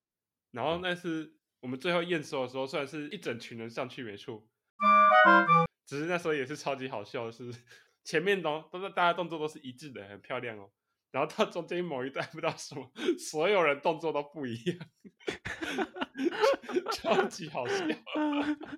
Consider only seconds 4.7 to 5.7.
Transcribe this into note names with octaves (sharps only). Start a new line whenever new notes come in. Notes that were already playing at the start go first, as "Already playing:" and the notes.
G#3 D6
D#5 F#5
G3 E4 C5 F5 C6
E3 D6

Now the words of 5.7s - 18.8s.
只是那时候也是超级好笑的是。前面都都是大家动作都是一致的，很漂亮哦。然后到中间某一段 不知道什么，所有人动作都不一样，超级好笑。